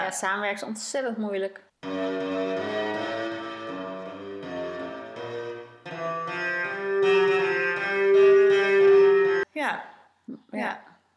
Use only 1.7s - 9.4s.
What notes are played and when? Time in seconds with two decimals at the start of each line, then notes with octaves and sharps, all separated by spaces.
1.83 F#2
2.20 F#2
2.57 G#2
2.94 A2
3.32 A2
3.69 F#2
4.05 G2
4.43 F2
4.79 A2
5.16 A#2
5.86 F3
5.91 E3
6.27 F3
6.64 G3
7.02 F#3
7.28 F#3
7.39 F3
7.76 G3
8.14 G#3
8.50 G3
8.80 F3
8.87 F#3
9.25 F3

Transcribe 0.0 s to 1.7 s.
ja. samenwerken is ontzettend moeilijk.